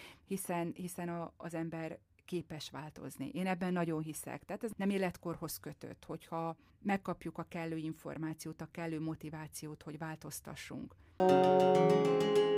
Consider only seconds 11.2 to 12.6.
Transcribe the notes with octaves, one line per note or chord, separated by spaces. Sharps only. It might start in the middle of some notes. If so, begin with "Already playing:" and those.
Already playing: F#3 D#4 F#4
C#3
C#3
C#3
E3
G#3
C4
G#3
G#3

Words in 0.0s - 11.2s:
hiszen, hiszen a, az ember képes változni. Én ebben nagyon hiszek. Tehát ez nem életkorhoz kötött, hogyha megkapjuk a kellő információt, a kellő motivációt, hogy változtassunk.